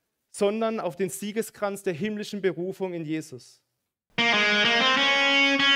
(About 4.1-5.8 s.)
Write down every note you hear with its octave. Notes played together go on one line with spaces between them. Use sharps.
A#3
G#3
A#3
C4
C#4
C#4